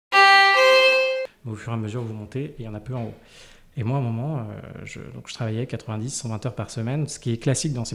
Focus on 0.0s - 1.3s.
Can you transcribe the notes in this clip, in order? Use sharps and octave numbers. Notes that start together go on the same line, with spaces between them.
G4
C5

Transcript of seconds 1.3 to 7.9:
Mais au fur et à mesure, vous montez et il y en a peu en haut. Et moi, à un moment, euh, je, donc je travaillais 90, 120 heures par semaine, ce qui est classique dans ces